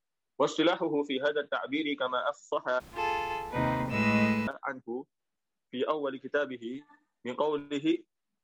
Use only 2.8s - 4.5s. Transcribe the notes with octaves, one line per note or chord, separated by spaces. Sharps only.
F4 G#4 A4
D#2 C3 D#4 B4
A2 G#3 A3 B4 D#5 E6